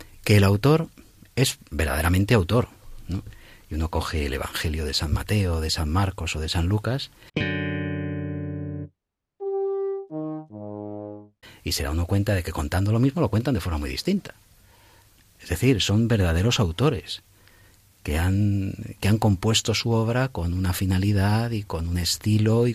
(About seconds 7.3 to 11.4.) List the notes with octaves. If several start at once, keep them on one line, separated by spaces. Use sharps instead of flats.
F#2 D3
G4
D#3
G#2